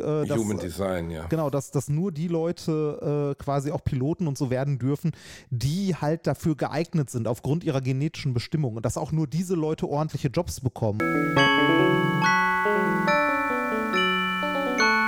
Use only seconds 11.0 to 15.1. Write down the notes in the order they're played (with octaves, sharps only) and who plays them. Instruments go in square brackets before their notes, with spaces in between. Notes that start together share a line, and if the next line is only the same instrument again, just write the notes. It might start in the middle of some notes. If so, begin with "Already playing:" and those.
Already playing: [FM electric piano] E3 B3 C#4 [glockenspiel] E6 G#6 C#7
[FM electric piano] D3
[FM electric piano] C#3 [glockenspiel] A5 C#6 G#6 C#7 F#7
[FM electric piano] C#3
D3
E3
F#3
[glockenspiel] A5 C#6 F#6 B6
[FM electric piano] G#3
F#3
E3
[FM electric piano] D4 [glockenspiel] E6 A6 D7
[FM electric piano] C#4
B3
A3
[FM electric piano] F#3 [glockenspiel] E6 A6 D7 F#7
[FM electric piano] D4
C#4
B3
[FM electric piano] A3 [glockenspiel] A5 C#6 F#6 C#7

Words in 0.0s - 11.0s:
Äh, dass, Human Design, ja. Genau, dass, dass nur die Leute äh, quasi auch Piloten und so werden dürfen, die halt dafür geeignet sind, aufgrund ihrer genetischen Bestimmung. Und dass auch nur diese Leute ordentliche Jobs bekommen.